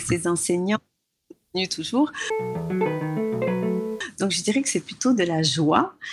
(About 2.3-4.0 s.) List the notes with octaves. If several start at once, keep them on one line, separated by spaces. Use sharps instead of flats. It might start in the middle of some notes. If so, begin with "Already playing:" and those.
Already playing: A4
B1
E2
F#3
A4
D#3 B4
D#3
A3
B1
C5
F#3 B4
A3